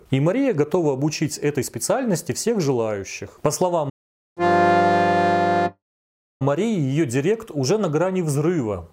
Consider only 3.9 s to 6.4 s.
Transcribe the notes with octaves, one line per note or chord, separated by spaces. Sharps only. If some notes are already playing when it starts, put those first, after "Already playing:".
G2 F3 F4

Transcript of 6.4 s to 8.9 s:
Марии, ее директ уже на грани взрыва.